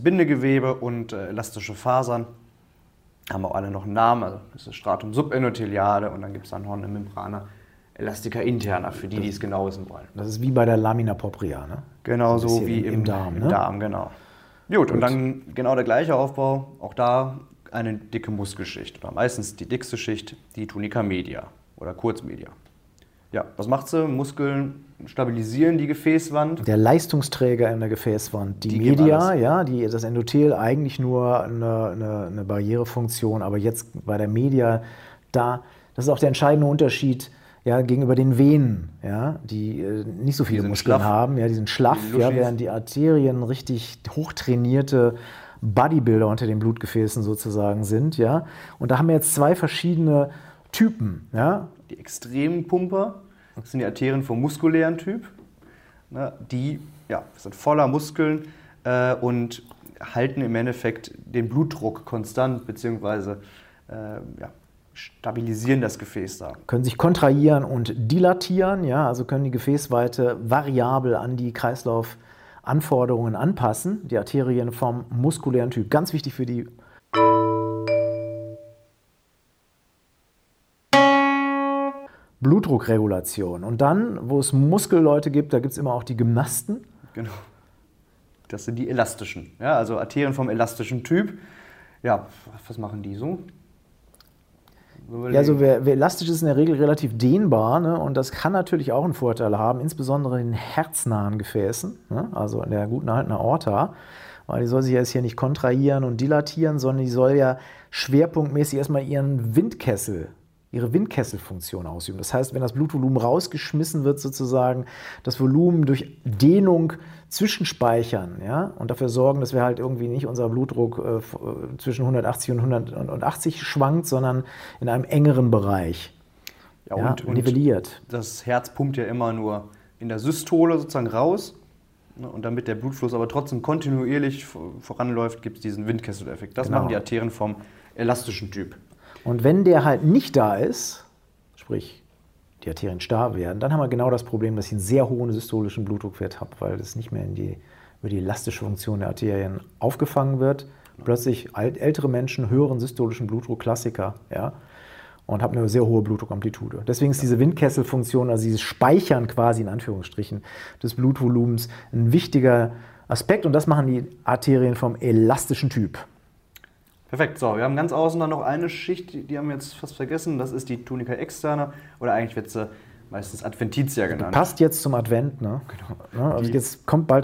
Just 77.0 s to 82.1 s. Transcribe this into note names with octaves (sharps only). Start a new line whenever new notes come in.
A2 E4 A4 D5 B5
D5
C#4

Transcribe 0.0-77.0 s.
Bindegewebe und äh, elastische Fasern. Haben auch alle noch einen Namen. Also das ist Stratum subendotheliale und dann gibt es dann noch eine Membrana Elastica interna, für die, die es genau wissen wollen. Das ist wie bei der Lamina propria, ne? Genau so, so wie im, im, Darm. Im ne? Darm, genau. Gut, Gut, und dann genau der gleiche Aufbau, auch da eine dicke Muskelschicht oder meistens die dickste Schicht, die Tunica media oder Kurzmedia. Ja, was macht sie? Muskeln stabilisieren die Gefäßwand. Der Leistungsträger in der Gefäßwand, die, die Media, ja, die, das Endothel eigentlich nur eine, eine, eine Barrierefunktion, aber jetzt bei der Media, da, das ist auch der entscheidende Unterschied ja, gegenüber den Venen, ja, die äh, nicht so viele Muskeln schlaff. haben, ja, die sind schlaff, die ja, während die Arterien richtig hochtrainierte Bodybuilder unter den Blutgefäßen sozusagen sind, ja. Und da haben wir jetzt zwei verschiedene Typen, ja. Die extremen Pumper, das sind die Arterien vom muskulären Typ, ne, die ja, sind voller Muskeln äh, und halten im Endeffekt den Blutdruck konstant, beziehungsweise äh, ja, stabilisieren das Gefäß da. Können sich kontrahieren und dilatieren, ja, also können die Gefäßweite variabel an die Kreislaufanforderungen anpassen. Die Arterien vom muskulären Typ, ganz wichtig für die